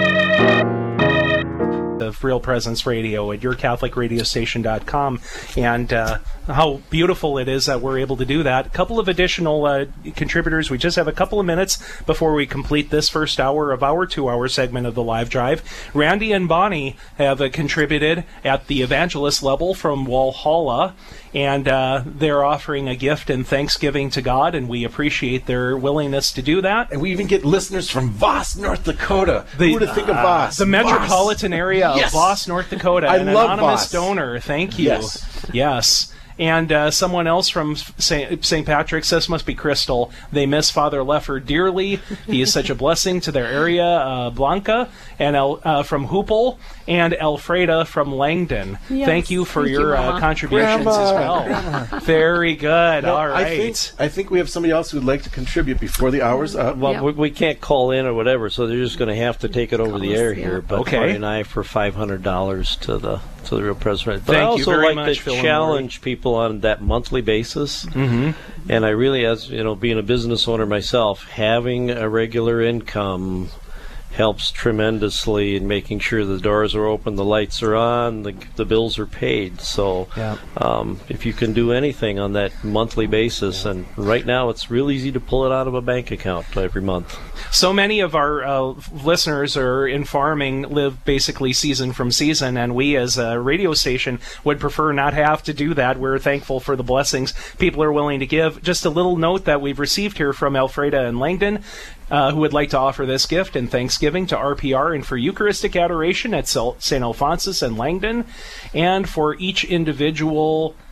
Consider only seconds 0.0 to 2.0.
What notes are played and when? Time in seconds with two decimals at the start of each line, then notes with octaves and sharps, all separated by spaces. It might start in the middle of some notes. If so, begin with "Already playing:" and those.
Already playing: F#2 C#3 E3 D#5
0.38 A#2 F#3 B3 E4 G4
0.98 E2 C#3 E3 D#5
1.59 F3 A#3 D#4